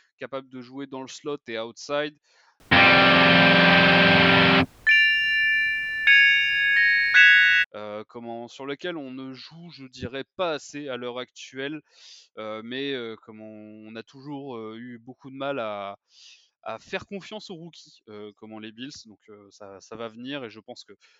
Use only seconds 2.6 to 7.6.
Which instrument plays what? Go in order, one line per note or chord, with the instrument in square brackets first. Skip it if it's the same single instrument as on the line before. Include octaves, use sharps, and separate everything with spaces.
[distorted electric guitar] F2 G3
[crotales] A6 D7 F7
G#6 C#7 D#7 F7
A#6
F#6 G#6 B6 C#7 E7 F7